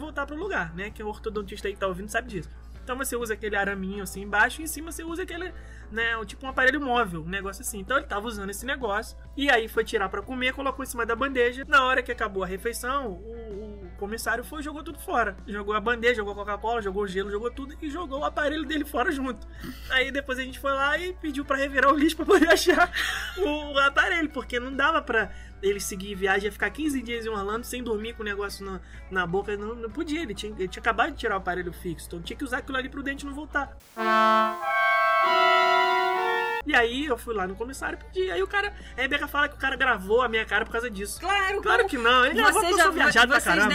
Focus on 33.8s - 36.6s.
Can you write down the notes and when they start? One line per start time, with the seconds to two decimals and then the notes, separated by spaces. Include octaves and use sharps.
33.99 A3 F4
34.62 E5 F5 G5 C#6
35.23 F4 F#4 F5 B5
36.15 A#4 A5